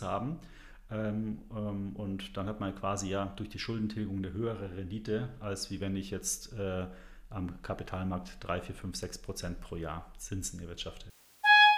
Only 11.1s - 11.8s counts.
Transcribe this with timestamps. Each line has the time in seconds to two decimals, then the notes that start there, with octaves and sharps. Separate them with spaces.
11.44 G#5